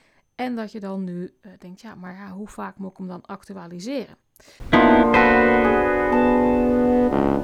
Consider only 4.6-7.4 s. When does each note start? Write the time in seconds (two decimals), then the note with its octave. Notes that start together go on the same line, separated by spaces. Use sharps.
4.73 D3 F3 A#3 B3 D#4 E4
5.14 B3 F#4 A4 B4 C5
5.64 G#4
6.12 B3 A5
7.11 C#2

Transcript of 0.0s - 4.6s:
En dat je dan nu uh, denkt, ja, maar ja, hoe vaak moet ik hem dan actualiseren?